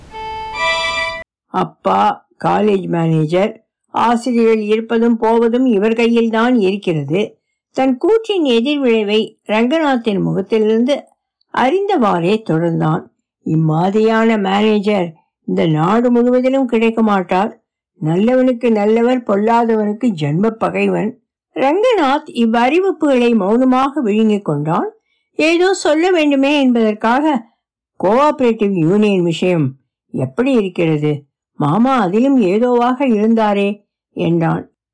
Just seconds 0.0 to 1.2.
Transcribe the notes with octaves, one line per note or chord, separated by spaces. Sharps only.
A4
E5 B5 D6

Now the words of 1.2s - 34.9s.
அப்பா காலேஜ் மேனேஜர் ஆசிரியர்கள் இருப்பதும் போவதும் இவர் கையில் தான் இருக்கிறது. தன் கூற்றின் எதிர்விளைவை ரங்கநாத்தின் முகத்திலிருந்து அறிந்தவாறே தொடர்ந்தான். இம்மாதிரியான மேனேஜர் இந்த நாடு முழுவதிலும் கிடைக்க மாட்டார். நல்லவனுக்கு நல்லவர் பொல்லாதவனுக்கு ஜென்ம பகைவன் ரங்கநாத் இவ்வறிவிப்புகளை மௌனமாக விழுங்கிக் கொண்டான். ஏதோ சொல்ல வேண்டுமே என்பதற்காக கோஆபரேட்டிவ் யூனியன் விஷயம் எப்படி இருக்கிறது? மாமா அதிலும் ஏதோவாக இருந்தாரே என்றான்.